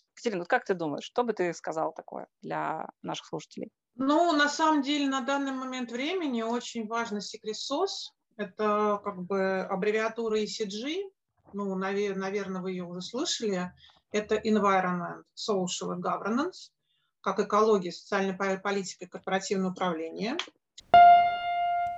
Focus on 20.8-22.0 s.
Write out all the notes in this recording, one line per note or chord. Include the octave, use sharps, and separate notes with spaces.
F5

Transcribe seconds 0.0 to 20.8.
Катерина, вот как ты думаешь, что бы ты сказала такое для наших слушателей? Ну, на самом деле, на данный момент времени очень важно Sauce. Это как бы аббревиатура ECG. Ну, наверное, вы ее уже слышали. Это Environment, Social Governance, как экология, социальная политика и корпоративное управление.